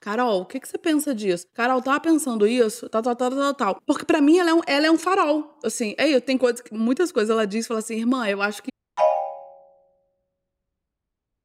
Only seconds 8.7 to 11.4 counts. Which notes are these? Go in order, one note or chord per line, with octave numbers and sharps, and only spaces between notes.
C#5 D#5 F5 G5 G#5 B5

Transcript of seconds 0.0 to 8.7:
Carol, o que, que você pensa disso? Carol, tava pensando isso? Tal, tal, tal, tal, tal. Porque para mim ela é, um, ela é um farol. Assim, aí eu tenho coisas, muitas coisas ela diz, fala assim, irmã, eu acho que